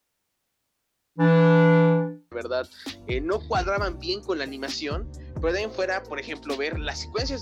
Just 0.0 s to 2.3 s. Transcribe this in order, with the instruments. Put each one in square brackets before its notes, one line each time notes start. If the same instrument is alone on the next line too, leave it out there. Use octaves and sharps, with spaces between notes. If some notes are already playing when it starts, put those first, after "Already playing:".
[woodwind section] E3 D4